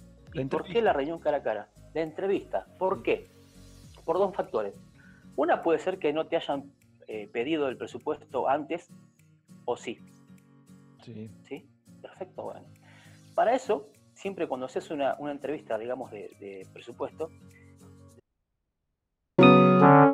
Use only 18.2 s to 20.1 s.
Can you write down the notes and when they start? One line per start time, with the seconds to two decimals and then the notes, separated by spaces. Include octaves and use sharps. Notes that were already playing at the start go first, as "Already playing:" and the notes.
19.39 C#3 F#3 B3 D#6
19.81 D3 C#4